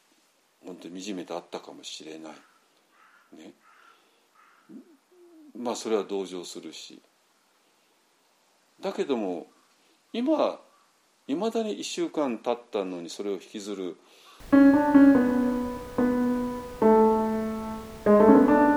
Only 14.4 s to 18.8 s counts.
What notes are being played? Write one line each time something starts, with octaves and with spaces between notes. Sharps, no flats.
C#4
D4
C#4
B3
B3
A3
G#3
A3
C#4
B3
D4